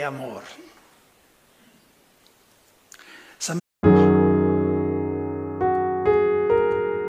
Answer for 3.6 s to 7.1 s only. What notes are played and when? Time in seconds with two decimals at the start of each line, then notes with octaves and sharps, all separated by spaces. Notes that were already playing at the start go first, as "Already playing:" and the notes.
3.83 F#2 D#3 F#3 G#4
5.61 F#4
6.05 G#4
6.50 A#4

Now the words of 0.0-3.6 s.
amor. San